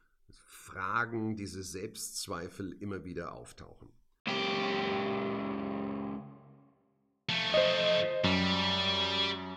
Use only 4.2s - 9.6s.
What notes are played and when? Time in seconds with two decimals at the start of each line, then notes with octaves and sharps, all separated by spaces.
4.27 C#2 G4
7.29 F3 A3
7.54 C5 D#5
8.24 F#2 G3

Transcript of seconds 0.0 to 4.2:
Fragen, diese Selbstzweifel immer wieder auftauchen.